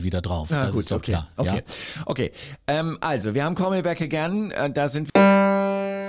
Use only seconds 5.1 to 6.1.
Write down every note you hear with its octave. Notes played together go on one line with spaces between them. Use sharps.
G3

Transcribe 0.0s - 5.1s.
wieder drauf. das ist doch okay. klar. Okay, Ja? okay. Ähm, also, wir haben Call Me Back Again, äh, da sind